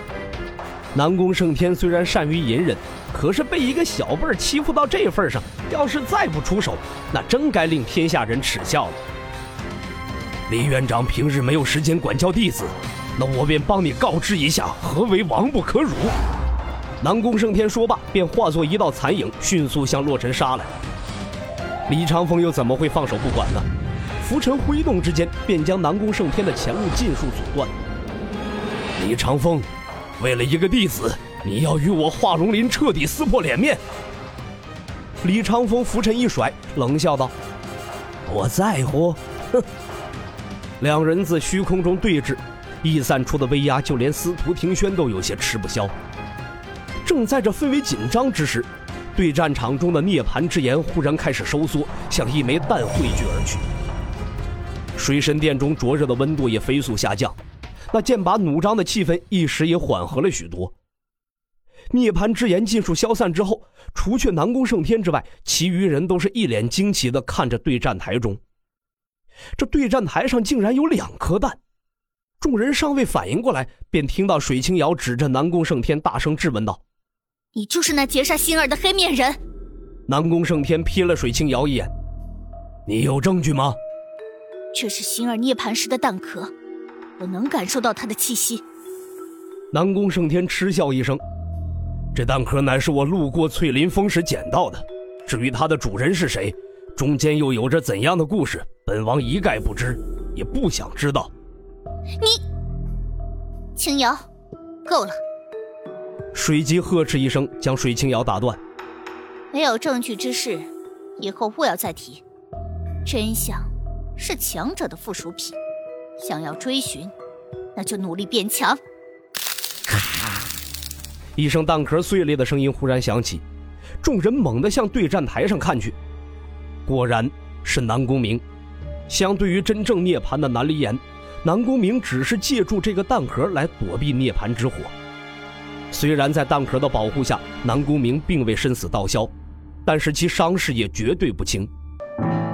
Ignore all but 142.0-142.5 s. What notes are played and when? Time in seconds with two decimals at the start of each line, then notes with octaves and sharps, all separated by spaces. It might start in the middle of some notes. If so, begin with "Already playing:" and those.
Already playing: D5
142.18 A2 E3